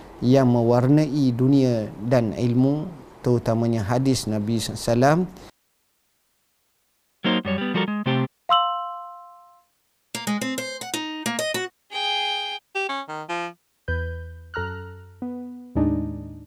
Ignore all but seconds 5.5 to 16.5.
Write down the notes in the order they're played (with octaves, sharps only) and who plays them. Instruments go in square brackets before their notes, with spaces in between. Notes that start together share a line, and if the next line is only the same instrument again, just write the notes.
[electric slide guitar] F#3 A#3 D#4 C5
F#2 G3 C#5
G3 B3
F3 G3 F#4 A4 A#4
G#3
C3 A3 C4 G4 C5
[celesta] F5 C6 E6 F#7
[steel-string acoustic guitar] A#3
G#3
C4
C5
F#5
D#4
A#3
D#5
F#4
[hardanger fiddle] G#4 G5
[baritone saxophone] G4
C#4
D#3
F3
[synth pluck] E2 B4 G6
F#2 A4 A#5 F6 F#6
B3
D#2 A2 G#3 D4 D#4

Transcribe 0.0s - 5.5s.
yang mewarnai dunia dan ilmu terutamanya hadis Nabi sallallahu